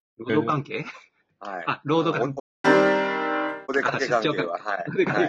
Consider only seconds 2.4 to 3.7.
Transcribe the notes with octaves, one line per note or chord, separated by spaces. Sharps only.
D#3 G3 C4 D4 G4 A#4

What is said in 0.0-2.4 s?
労働関係？はい。あ、労働関係。